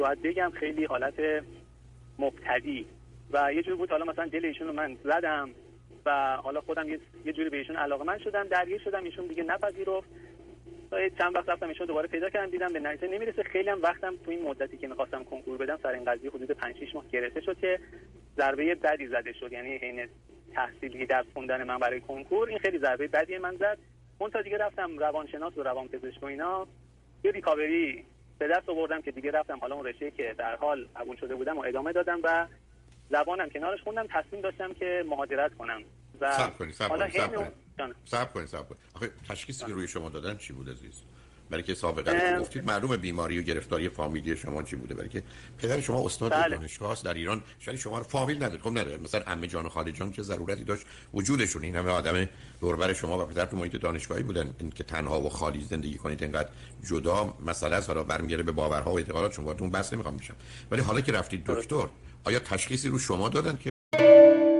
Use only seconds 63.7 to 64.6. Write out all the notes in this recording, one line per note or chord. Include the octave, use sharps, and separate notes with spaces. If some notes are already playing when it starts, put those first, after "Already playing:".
D#4
D4 E4